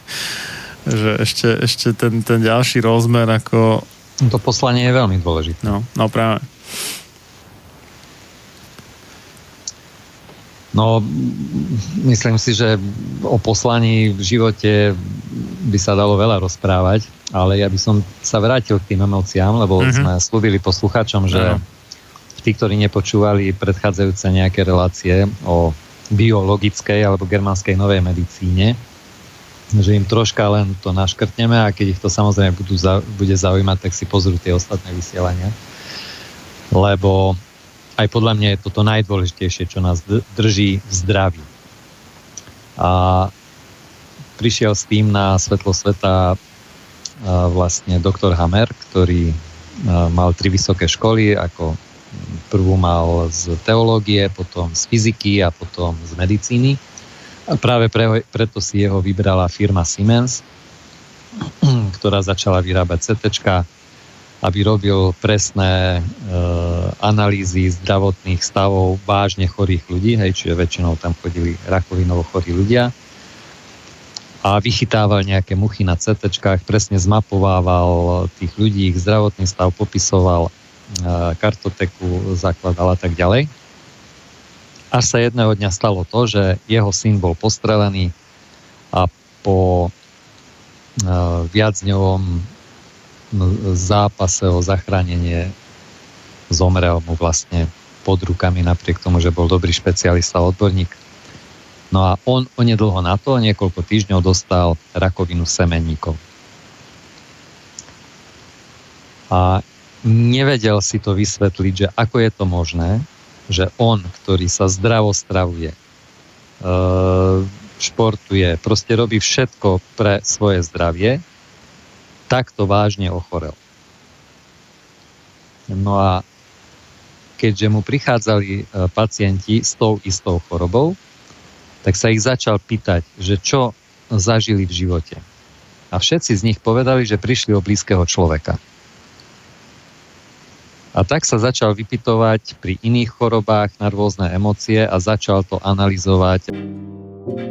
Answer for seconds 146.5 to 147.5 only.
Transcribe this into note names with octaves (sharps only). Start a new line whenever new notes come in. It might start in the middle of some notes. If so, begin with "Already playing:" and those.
Already playing: G2 D#3 G3
A#2 G3 C4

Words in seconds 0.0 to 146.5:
že ešte, ešte ten, ten ďalší rozmer ako... To poslanie je veľmi dôležité. No, no práve. No, myslím si, že o poslaní v živote by sa dalo veľa rozprávať, ale ja by som sa vrátil k tým emóciám, lebo mm-hmm. sme slúbili poslucháčom, že no. tí, ktorí nepočúvali predchádzajúce nejaké relácie o biologickej alebo germánskej novej medicíne, že im troška len to naškrtneme a keď ich to samozrejme budú bude zaujímať, tak si pozrú tie ostatné vysielania. Lebo aj podľa mňa je toto najdôležitejšie, čo nás drží v zdraví. A prišiel s tým na svetlo sveta vlastne doktor Hammer, ktorý mal tri vysoké školy, ako prvú mal z teológie, potom z fyziky a potom z medicíny. Práve pre, preto si jeho vybrala firma Siemens, ktorá začala vyrábať CT, aby robil presné e, analýzy zdravotných stavov vážne chorých ľudí, hej, čiže väčšinou tam chodili rakovinovo chorí ľudia a vychytával nejaké muchy na CT, presne zmapovával tých ľudí, ich zdravotný stav, popisoval e, kartoteku, zakladal a tak ďalej. Až sa jedného dňa stalo to, že jeho syn bol postrelený a po e, viacdňovom zápase o zachránenie zomrel mu vlastne pod rukami napriek tomu, že bol dobrý špecialista, odborník. No a on onedlho na to, niekoľko týždňov dostal rakovinu semenníkov. A nevedel si to vysvetliť, že ako je to možné, že on, ktorý sa zdravo stravuje, e, športuje, proste robí všetko pre svoje zdravie, takto vážne ochorel. No a keďže mu prichádzali e, pacienti s tou istou chorobou, tak sa ich začal pýtať, že čo zažili v živote. A všetci z nich povedali, že prišli o blízkeho človeka. A tak sa začal vypitovať pri iných chorobách na rôzne emócie a začal to analyzovať